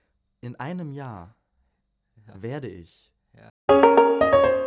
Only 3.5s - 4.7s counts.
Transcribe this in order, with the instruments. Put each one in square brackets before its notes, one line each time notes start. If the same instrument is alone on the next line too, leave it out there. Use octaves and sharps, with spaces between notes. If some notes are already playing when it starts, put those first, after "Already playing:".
[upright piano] C#4 C#5 [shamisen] G#4
[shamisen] A#4
A#4
[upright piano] D#5
C#5
C5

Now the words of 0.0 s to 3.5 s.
In einem Jahr Ja. werde ich Ja.